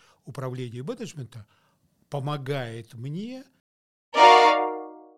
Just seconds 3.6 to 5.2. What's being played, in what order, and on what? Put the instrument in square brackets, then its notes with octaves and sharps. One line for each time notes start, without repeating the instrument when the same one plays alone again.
[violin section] D#4 F#4 A#4 D5 F5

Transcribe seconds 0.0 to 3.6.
управления и менеджмента, помогает мне